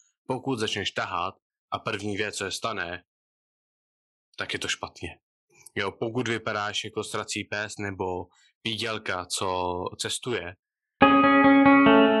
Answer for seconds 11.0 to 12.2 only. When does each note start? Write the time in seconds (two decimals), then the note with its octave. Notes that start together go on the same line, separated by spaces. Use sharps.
11.02 C#4 G#4
11.24 C#4
11.44 C#4
11.66 C#4
11.86 A3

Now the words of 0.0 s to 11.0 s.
Pokud začneš tahat a první věc, co je stane, tak je to špatně. Jo, pokud vypadáš jako strací pes nebo pídělka, co cestuje,